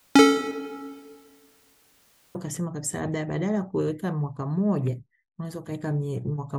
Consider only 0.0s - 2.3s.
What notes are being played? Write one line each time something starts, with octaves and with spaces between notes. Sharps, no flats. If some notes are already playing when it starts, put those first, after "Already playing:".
C#4 A4